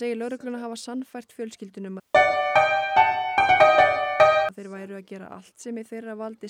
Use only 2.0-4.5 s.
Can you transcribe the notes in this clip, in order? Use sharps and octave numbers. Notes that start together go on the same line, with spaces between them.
D5 F#5
D#5 G5
F#5 A5
G5
F#5
D#5 G5
D5 F#5
D#5 G5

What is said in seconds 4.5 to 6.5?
að þeir væru að gera allt sem í þeirra valdi